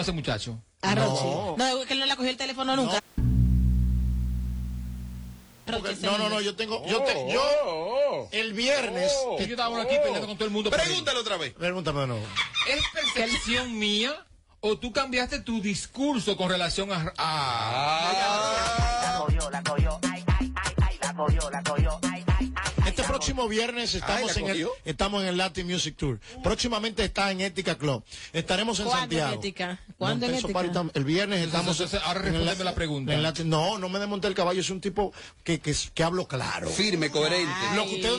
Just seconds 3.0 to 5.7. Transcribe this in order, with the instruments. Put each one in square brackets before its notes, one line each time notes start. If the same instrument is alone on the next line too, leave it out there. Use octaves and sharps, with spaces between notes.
[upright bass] B1 A#2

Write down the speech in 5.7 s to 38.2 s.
No, porque- Rochi. no, no, no, yo tengo, yo, te- yo, Oh, el viernes, oh. Que yo estaba aquí peleando con todo el mundo. Pregúntale otra vez. pregúntame de nuevo. ¿Es percepción mía o tú cambiaste tu discurso con relación a... a- Este próximo viernes estamos, Ay, ¿la en el, cogió? Estamos en el Latin Music Tour. Próximamente está en Ética Club. Estaremos en ¿Cuándo en Santiago. Ética? ¿Cuándo en Ética? el viernes estamos. Entonces, ahora en el respóndeme la pregunta. en Latin- no, no me desmonté el caballo. Es un tipo que, que, que hablo claro. Firme, coherente. Lo que ustedes